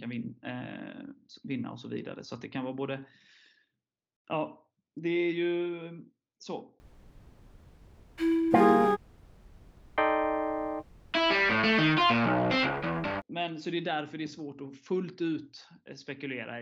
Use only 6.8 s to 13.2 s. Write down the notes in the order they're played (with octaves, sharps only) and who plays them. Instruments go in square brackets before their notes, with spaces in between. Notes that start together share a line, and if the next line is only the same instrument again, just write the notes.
[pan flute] E4
[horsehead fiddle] G3 G#4 [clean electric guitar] A#3 F4
[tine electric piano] D#4 A4 D5 D#5 G5 C6
[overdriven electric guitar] E4
G3
A2
A3
D#3
F4
A#2
B1
C4
C#2
E2
G2